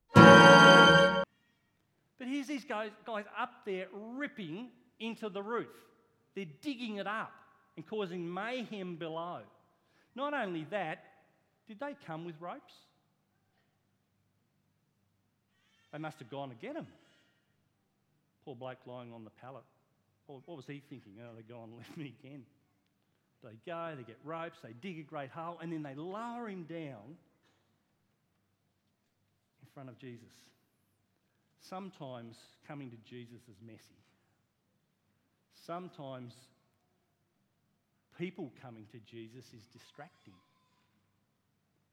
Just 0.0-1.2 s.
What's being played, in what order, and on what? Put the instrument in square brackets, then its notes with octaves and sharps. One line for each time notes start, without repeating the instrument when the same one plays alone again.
[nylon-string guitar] D2 E3 F#3 [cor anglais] C#4 [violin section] A#4 C#5 G6